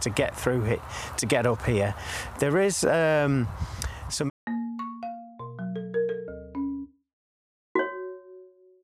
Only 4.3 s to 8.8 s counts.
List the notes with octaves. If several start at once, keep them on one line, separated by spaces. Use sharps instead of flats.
A#3
C#6
F5
B2
F#3
A4
A#4
A4
D2
C#4
F#4 C#5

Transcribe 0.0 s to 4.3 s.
to get through it, to get up here. There is um, some